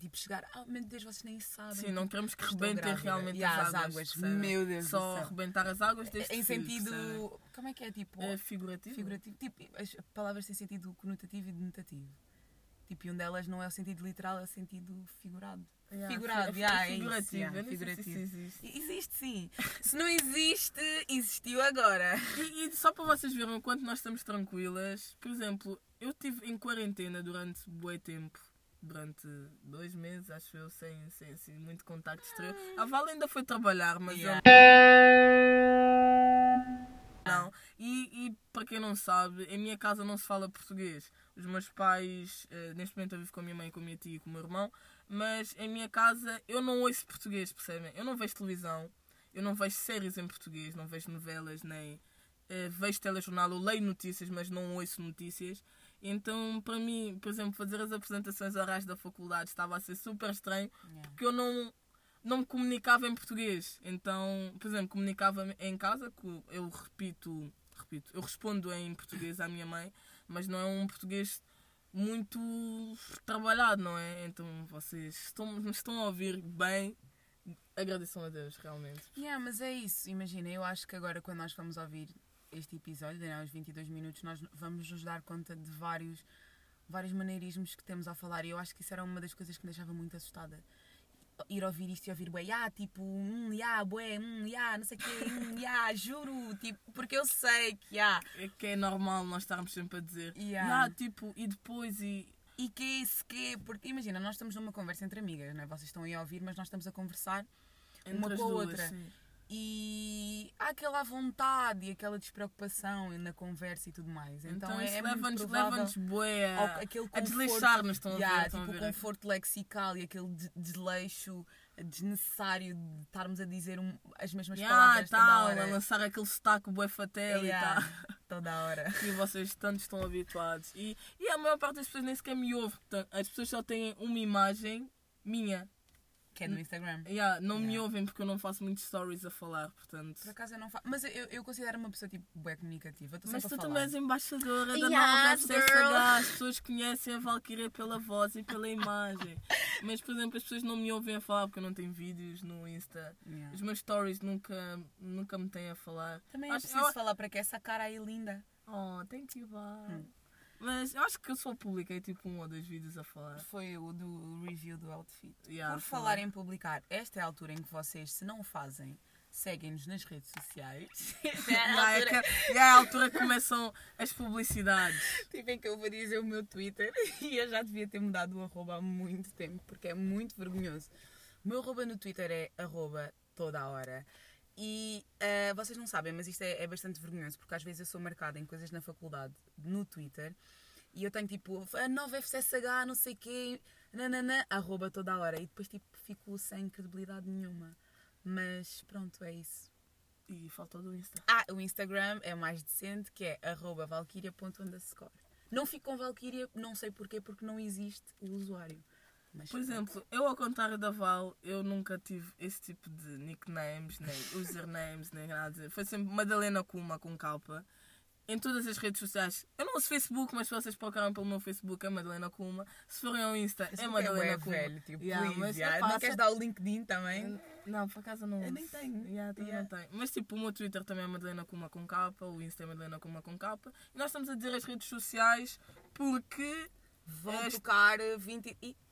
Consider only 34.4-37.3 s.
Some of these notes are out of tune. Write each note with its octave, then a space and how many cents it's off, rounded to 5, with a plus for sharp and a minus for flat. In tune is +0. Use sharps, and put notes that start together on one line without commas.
B3 +35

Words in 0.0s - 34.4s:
Tipo, chegar, ah, meu Deus, vocês nem sabem. Sim, não queremos que rebentem realmente as as águas. percebem? Meu Deus Só rebentar as águas deste em sentido. Como é que é? Tipo. É figurativo. figurativo. Tipo, as palavras têm sentido conotativo e denotativo. Tipo, e um delas não é o sentido literal, é o sentido figurado. Yeah, figurado, fi- yeah, é figurativo. yeah, se figurativo. isso existe. Existe sim. Se não existe, existiu agora. E, e só para vocês verem o quanto nós estamos tranquilas, por exemplo, eu estive em quarentena durante bué tempo. Durante dois meses, acho eu, sem, sem assim, muito contacto exterior. A Val ainda foi trabalhar, mas Yeah.